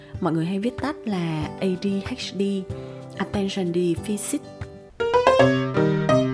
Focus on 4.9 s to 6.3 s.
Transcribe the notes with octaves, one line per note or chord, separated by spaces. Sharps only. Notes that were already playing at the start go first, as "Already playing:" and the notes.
A#4
B4
C5
C3 C#5
D#3 G3
C3 D#5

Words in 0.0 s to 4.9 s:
Mọi người hay viết tắt là ADHD attention deficit